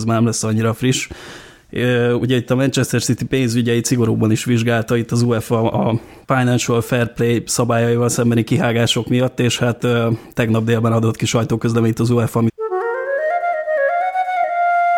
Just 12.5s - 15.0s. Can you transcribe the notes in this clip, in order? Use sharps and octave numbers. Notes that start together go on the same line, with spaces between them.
A4
F#4
A#4
C5
C#5
D#5
F5
F5
D#5
D#5
C#5
F5
F#5
F#5
F#5
F5
D#5
F5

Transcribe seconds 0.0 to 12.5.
ez már nem lesz annyira friss. Ugye itt a Manchester City pénzügyeit szigorúban is vizsgálta itt az UEFA a Financial Fair Play szabályaival szembeni kihágások miatt, és hát tegnap délben adott ki sajtóközleményt az UEFA, ami